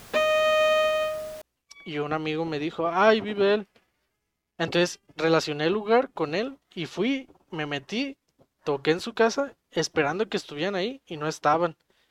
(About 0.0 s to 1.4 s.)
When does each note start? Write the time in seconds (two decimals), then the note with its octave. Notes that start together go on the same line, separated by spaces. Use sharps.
0.14 D#5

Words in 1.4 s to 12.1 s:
y un amigo me dijo, ay, vive él. Entonces relacioné el lugar con él y fui, me metí, toqué en su casa esperando que estuvieran ahí y no estaban.